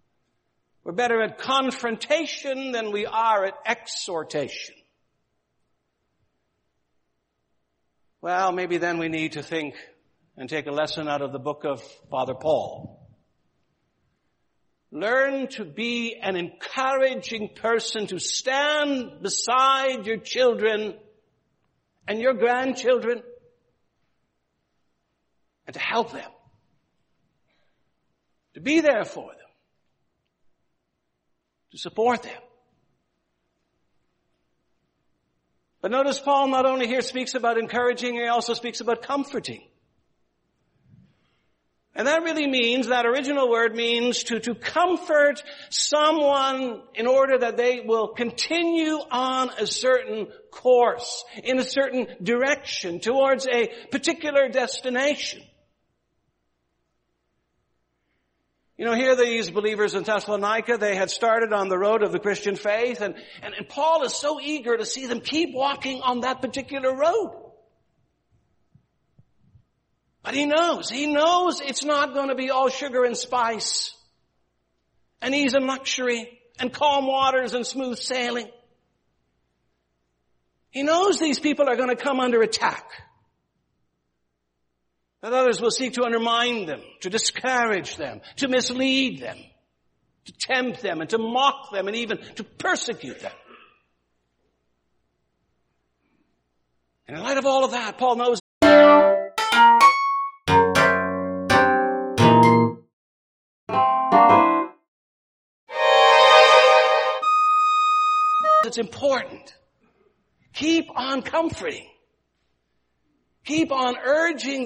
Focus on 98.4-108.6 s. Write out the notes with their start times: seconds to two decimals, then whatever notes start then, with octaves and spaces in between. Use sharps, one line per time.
98.62 G3 D4 E5
99.38 A4
99.52 A#3
99.81 C#6
100.48 F#2
100.75 C#4 B4 C5 D5 E5
101.50 C4 D4 G4 C#5 D5
102.18 A#2 E3 D#4
102.43 C6
103.69 A3 C4
104.12 A#3 D4 F#4
104.29 E4 B4 C5
105.73 A4 A#4 C5 C#5 D#5 G5
107.22 D#6
108.44 D#5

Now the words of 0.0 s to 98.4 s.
We're better at confrontation than we are at exhortation. Well, maybe then we need to think and take a lesson out of the book of Father Paul. Learn to be an encouraging person to stand beside your children and your grandchildren and to help them. To be there for them. To support them. But notice Paul not only here speaks about encouraging, he also speaks about comforting. And that really means, that original word means to, to comfort someone in order that they will continue on a certain course, in a certain direction, towards a particular destination. You know, here these believers in Thessalonica, they had started on the road of the Christian faith and, and, and Paul is so eager to see them keep walking on that particular road. But he knows, he knows it's not going to be all sugar and spice and ease and luxury and calm waters and smooth sailing. He knows these people are going to come under attack. That others will seek to undermine them, to discourage them, to mislead them, to tempt them and to mock them and even to persecute them. And in light of all of that, Paul knows